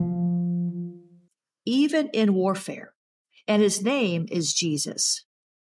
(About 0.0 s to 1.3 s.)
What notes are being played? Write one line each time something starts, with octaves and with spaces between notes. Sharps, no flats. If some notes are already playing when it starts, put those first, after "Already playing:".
Already playing: F3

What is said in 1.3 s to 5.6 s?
even in warfare, and his name is Jesus.